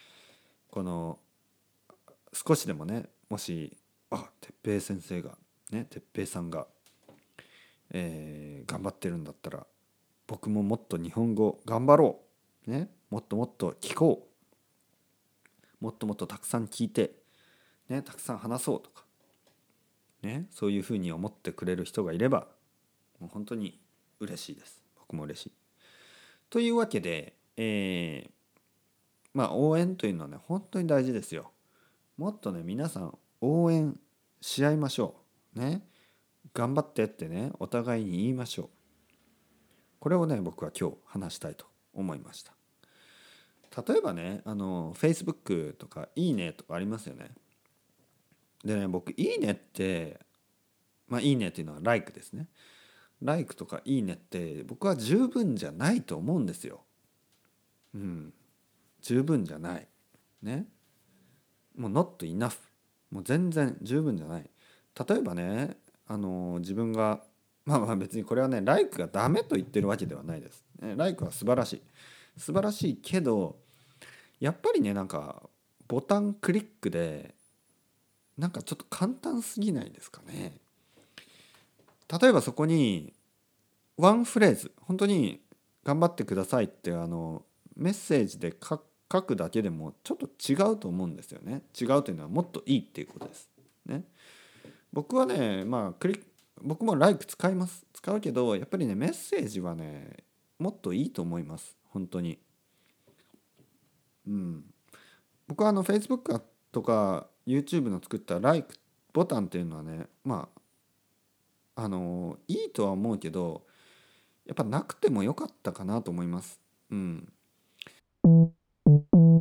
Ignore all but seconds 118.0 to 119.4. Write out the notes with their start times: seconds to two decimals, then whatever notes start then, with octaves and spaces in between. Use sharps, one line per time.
118.24 E3
118.86 D3
119.13 F3
119.18 E3